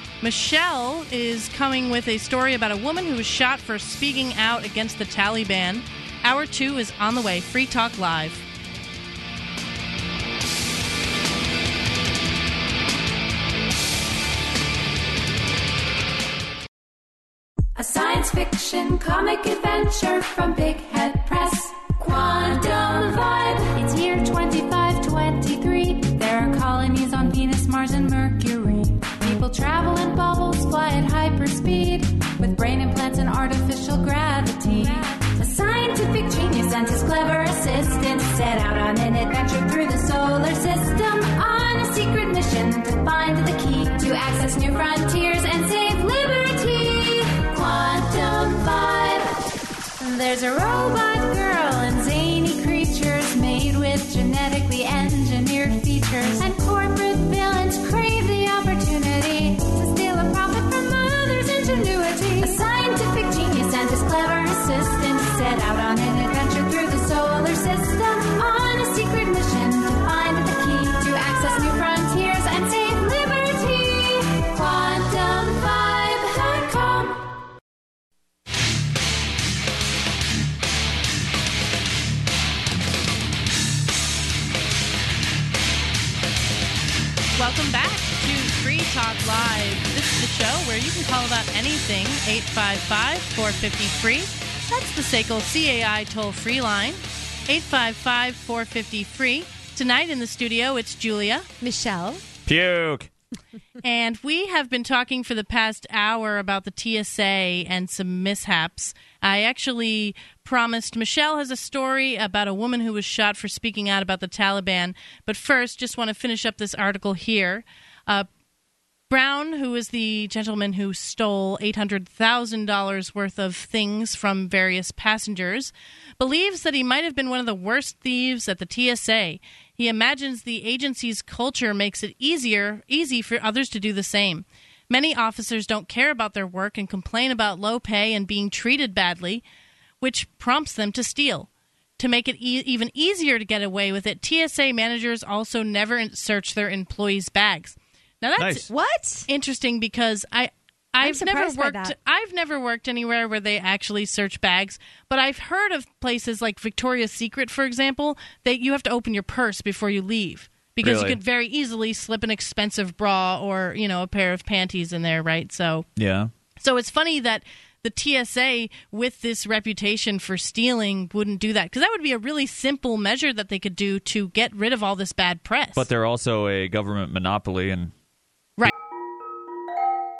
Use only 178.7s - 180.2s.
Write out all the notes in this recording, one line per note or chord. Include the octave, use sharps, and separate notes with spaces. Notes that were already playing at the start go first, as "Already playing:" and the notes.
Already playing: A#4 G#5
F4
A#4
F4
F5
A#4 G5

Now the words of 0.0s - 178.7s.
Michelle is coming with a story about a woman who was shot for speaking out against the Taliban. Hour two is on the way. Free Talk Live. A science fiction comic adventure from Big Head Press. Quantum at hyperspeed, with brain implants and artificial gravity. A scientific genius and his clever assistant set out on an adventure through the solar system on a secret mission to find the key to access new frontiers and save liberty. Quantum Vibe. There's a robot girl and zany creatures made with genetically engineered on an adventure through the solar system on a secret mission to find the key to access new frontiers and save liberty. QuantumVibe.com. Welcome back to Free Talk Live. This is the show where you can call about anything. 855 450 free. That's the SACL CAI toll free line. 855 450 free. Tonight in the studio, it's Julia. Michelle. Puke. And we have been talking for the past hour about the TSA and some mishaps. I actually promised Michelle has a story about a woman who was shot for speaking out about the Taliban. But first, just want to finish up this article here. Uh, Brown, who is the gentleman who stole $800,000 worth of things from various passengers, believes that he might have been one of the worst thieves at the TSA. He imagines the agency's culture makes it easier easy for others to do the same. Many officers don't care about their work and complain about low pay and being treated badly, which prompts them to steal. To make it e- even easier to get away with it, TSA managers also never search their employees' bags. Now that's Nice. What? interesting because I I've never surprised by worked. I've never worked anywhere where they actually search bags, but I've heard of places like Victoria's Secret for example, that you have to open your purse before you leave because Really? you could very easily slip an expensive bra or, you know, a pair of panties in there, right? So Yeah. so it's funny that the TSA, with this reputation for stealing, wouldn't do that because that would be a really simple measure that they could do to get rid of all this bad press. But they're also a government monopoly, and right.